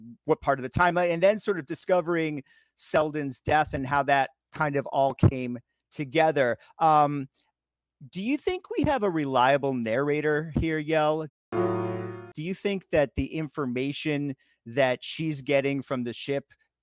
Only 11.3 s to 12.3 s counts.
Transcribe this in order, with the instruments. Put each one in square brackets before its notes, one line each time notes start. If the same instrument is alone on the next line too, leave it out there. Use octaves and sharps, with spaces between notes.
[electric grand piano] A2 F#3 [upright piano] F4